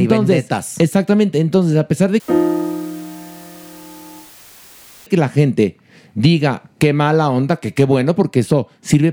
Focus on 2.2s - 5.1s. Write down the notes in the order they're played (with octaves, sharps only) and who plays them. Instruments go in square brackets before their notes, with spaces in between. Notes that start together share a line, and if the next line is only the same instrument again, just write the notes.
[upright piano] F3 D#4